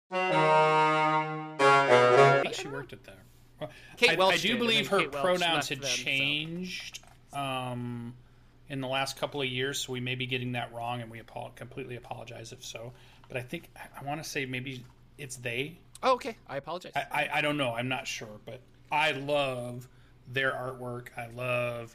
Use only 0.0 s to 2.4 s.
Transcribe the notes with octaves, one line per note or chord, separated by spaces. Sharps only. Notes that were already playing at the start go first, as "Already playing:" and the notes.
F#3
D#3
C#3
B2
B2
C#3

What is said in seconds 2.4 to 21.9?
thought she don't worked it there. Well, Kate I, Welch I did, do and believe her Kate pronouns had them, so- changed um, in the last couple of years, so we may be getting that wrong, and we apo- completely apologize if so. But I think I, I want to say maybe it's they. Oh, okay. I apologize. I, I, I don't know. I'm not sure, but I love their artwork. I love,